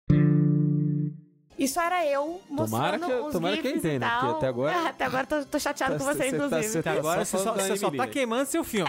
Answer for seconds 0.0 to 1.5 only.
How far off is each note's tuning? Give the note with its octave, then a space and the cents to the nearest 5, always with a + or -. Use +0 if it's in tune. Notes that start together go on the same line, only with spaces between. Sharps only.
D3 +0 F3 +0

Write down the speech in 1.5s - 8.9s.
Isso era eu Tomara mostrando que- os tomara que eu GIFs e entenda, tal. porque até agora- É, até agora tô, tô chateado com Tá- você, você tá- inclusive. você tá- Até agora Só você só, você só tá queimando seu filme.